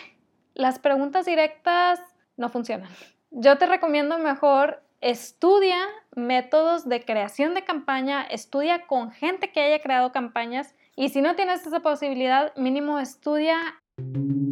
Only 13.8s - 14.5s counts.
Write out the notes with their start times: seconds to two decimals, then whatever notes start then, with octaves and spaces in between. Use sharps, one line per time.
13.98 C3
14.15 C#3
14.30 D3